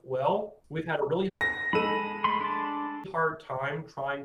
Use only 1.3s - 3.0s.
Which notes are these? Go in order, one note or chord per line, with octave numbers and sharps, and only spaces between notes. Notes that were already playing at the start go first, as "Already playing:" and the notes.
A#6
G#3 A4 B5 D#7
A3 B5 C6
D4 A5